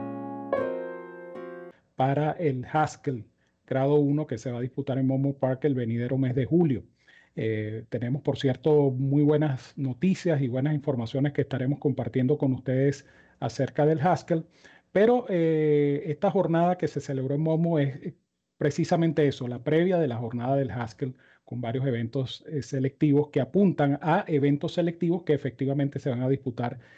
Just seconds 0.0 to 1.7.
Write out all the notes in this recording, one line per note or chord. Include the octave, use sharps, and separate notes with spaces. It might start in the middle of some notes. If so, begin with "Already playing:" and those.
Already playing: A#2 G#3 C#4
C#5
F3 C4 F#4 A#4 C5 D#5
F3 C4 F#4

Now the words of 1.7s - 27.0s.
para el Haskell grado 1 que se va a disputar en Momo Park el venidero mes de julio. Eh, tenemos, por cierto, muy buenas noticias y buenas informaciones que estaremos compartiendo con ustedes acerca del Haskell, pero eh, esta jornada que se celebró en Momo es precisamente eso, la previa de la jornada del Haskell, con varios eventos eh, selectivos que apuntan a eventos selectivos que efectivamente se van a disputar